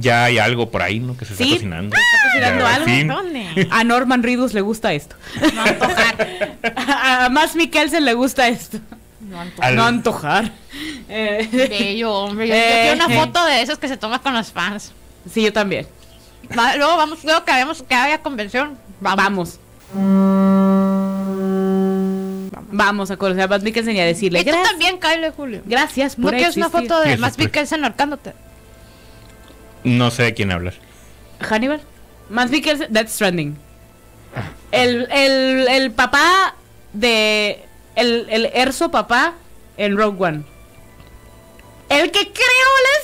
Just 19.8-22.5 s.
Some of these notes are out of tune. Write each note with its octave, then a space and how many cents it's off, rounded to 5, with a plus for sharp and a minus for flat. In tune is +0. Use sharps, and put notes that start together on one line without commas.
G3 -25
G3 -45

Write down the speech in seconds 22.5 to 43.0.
Vamos, a conocer a Max Mikkelsen y a decirle Y tú gracias. también, Kyle Julio. Gracias ¿No por quieres una existir". foto de es Mikkelsen ahorcándote? No sé de quién hablas. Hannibal. Max Mikkelsen, That's Stranding. El, el, el papá de. El, el Erso papá en Rogue One. El que creó la